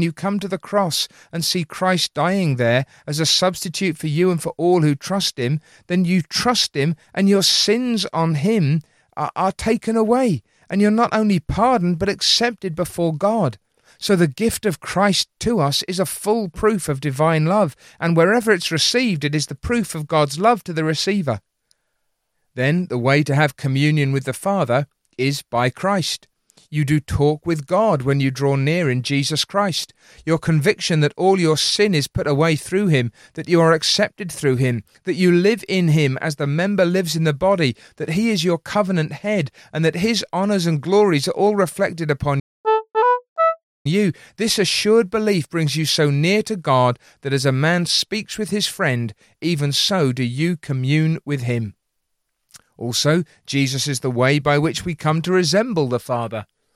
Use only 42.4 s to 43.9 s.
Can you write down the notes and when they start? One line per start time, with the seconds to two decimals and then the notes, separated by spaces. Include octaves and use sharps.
42.66 A4
42.95 A4
43.02 B4
43.38 E5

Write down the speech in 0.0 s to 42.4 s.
you come to the cross and see Christ dying there as a substitute for you and for all who trust Him, then you trust Him and your sins on Him are, are taken away. And you're not only pardoned, but accepted before God. So the gift of Christ to us is a full proof of divine love, and wherever it's received, it is the proof of God's love to the receiver. Then the way to have communion with the Father is by Christ. You do talk with God when you draw near in Jesus Christ. Your conviction that all your sin is put away through Him, that you are accepted through Him, that you live in Him as the member lives in the body, that He is your covenant head, and that His honours and glories are all reflected upon